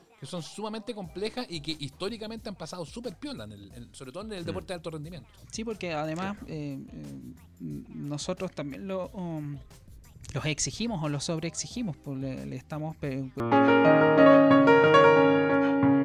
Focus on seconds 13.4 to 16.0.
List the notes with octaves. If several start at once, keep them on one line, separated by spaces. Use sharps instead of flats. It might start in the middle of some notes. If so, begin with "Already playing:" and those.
Already playing: A#2
C#4 G#4
A#4
D#3 D#5
A#4
C#4 D#5
C#5
D#5
C#3 C#5
A#4
D#3 A#4
C#5
A#4
C#4
C#4
C#3